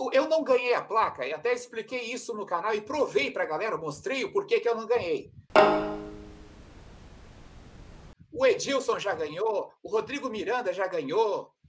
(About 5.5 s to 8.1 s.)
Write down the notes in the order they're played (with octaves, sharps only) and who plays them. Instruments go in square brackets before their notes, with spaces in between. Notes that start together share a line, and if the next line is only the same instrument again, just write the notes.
[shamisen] D#3 G#3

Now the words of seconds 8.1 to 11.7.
O Edilson já ganhou, o Rodrigo Miranda já ganhou,